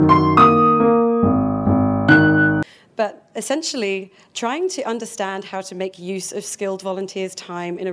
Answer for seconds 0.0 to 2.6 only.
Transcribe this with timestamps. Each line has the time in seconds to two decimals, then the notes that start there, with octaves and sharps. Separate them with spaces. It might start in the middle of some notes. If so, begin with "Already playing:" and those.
Already playing: F#2 D#3
0.09 C6
0.37 A#3 D#6
0.80 A#3
1.23 G#1
1.66 G#1
2.08 D#3 F#6